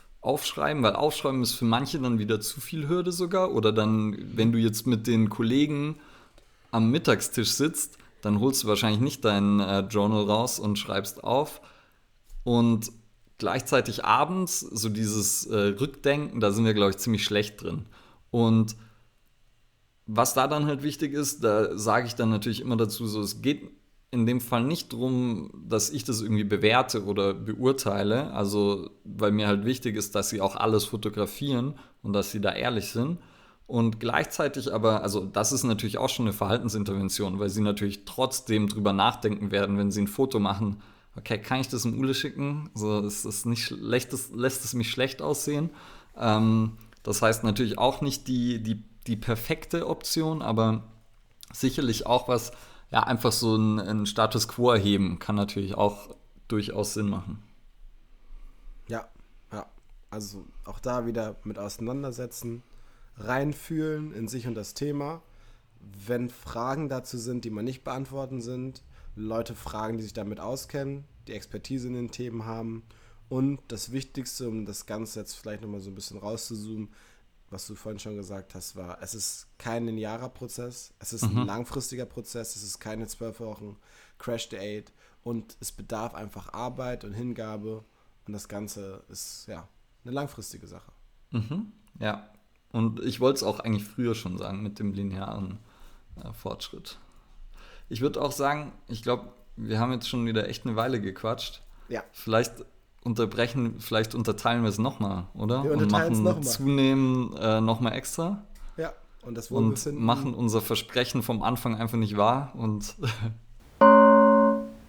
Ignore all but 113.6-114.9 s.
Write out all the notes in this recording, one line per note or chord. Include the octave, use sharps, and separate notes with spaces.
A3 C#4 C#5 A#5 C6 F#6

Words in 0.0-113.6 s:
aufschreiben, weil aufschreiben ist für manche dann wieder zu viel Hürde sogar. Oder dann, wenn du jetzt mit den Kollegen am Mittagstisch sitzt, dann holst du wahrscheinlich nicht dein äh, Journal raus und schreibst auf. Und gleichzeitig abends, so dieses äh, Rückdenken, da sind wir, glaube ich, ziemlich schlecht drin. Und was da dann halt wichtig ist, da sage ich dann natürlich immer dazu, so es geht in dem Fall nicht darum, dass ich das irgendwie bewerte oder beurteile, also weil mir halt wichtig ist, dass sie auch alles fotografieren und dass sie da ehrlich sind. Und gleichzeitig aber, also das ist natürlich auch schon eine Verhaltensintervention, weil sie natürlich trotzdem drüber nachdenken werden, wenn sie ein Foto machen, okay, kann ich das im Ule schicken? So, ist das nicht schlecht, lässt es mich schlecht aussehen? Ähm, das heißt natürlich auch nicht die, die, die perfekte Option, aber sicherlich auch was, ja, einfach so einen Status quo erheben, kann natürlich auch durchaus Sinn machen. Ja, ja. Also auch da wieder mit auseinandersetzen, reinfühlen in sich und das Thema. Wenn Fragen dazu sind, die man nicht beantworten sind, Leute fragen, die sich damit auskennen, die Expertise in den Themen haben. Und das Wichtigste, um das Ganze jetzt vielleicht nochmal so ein bisschen rauszuzoomen, was du vorhin schon gesagt hast, war, es ist kein linearer Prozess, es ist mhm. ein langfristiger Prozess, es ist keine zwölf Wochen Crash Date und es bedarf einfach Arbeit und Hingabe und das Ganze ist ja eine langfristige Sache. Mhm. Ja, und ich wollte es auch eigentlich früher schon sagen mit dem linearen äh, Fortschritt. Ich würde auch sagen, ich glaube, wir haben jetzt schon wieder echt eine Weile gequatscht. Ja. Vielleicht unterbrechen, vielleicht unterteilen wir es nochmal, oder? Wir und machen noch zunehmen äh, nochmal extra. Ja, und das Und machen unser Versprechen vom Anfang einfach nicht wahr und